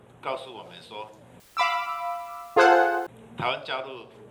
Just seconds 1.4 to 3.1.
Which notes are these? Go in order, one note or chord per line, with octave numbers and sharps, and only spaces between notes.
F5 B5 D6 E6
F4 G#4 A4 C5 F#5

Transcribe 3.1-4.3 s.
台湾加入